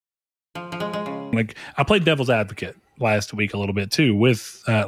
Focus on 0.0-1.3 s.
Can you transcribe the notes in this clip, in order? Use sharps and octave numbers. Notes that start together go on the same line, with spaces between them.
F3
F3
G#3
G#3
C#3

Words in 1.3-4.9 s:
like I played devil's advocate last week a little bit too with uh,